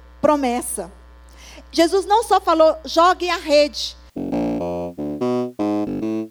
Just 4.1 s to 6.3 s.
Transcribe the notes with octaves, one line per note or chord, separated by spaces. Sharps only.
F#1
A#1
F2
D2
B2
G#2
G1
A2